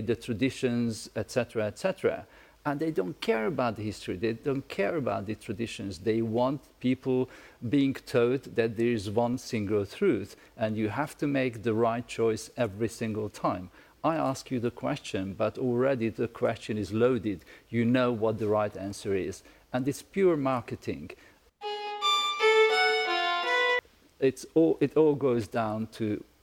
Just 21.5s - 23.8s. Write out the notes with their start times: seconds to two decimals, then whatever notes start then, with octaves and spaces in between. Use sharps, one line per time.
21.63 G#4
22.03 D6
22.40 A4
22.71 F#5
23.07 F4
23.45 B4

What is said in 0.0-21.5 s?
the traditions, etc., etc. And they don't care about the history, they don't care about the traditions. They want people being told that there is one single truth, and you have to make the right choice every single time. I ask you the question, but already the question is loaded. You know what the right answer is. And it's pure marketing.